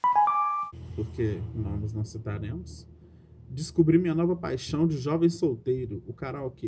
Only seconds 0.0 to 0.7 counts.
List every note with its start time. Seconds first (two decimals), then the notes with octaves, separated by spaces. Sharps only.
0.04 B5
0.16 G#5
0.27 D6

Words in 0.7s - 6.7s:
porque nomes não citaremos. Descobri minha nova paixão de jovem solteiro, o karaokê.